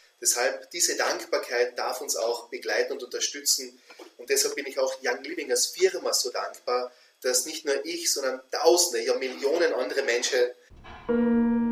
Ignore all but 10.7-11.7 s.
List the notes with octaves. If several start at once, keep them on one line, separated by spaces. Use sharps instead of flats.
A#3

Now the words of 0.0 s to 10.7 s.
Deshalb diese Dankbarkeit darf uns auch begleiten und unterstützen. Und deshalb bin ich auch Young Living als Firma so dankbar, dass nicht nur ich, sondern Tausende, ja Millionen andere Menschen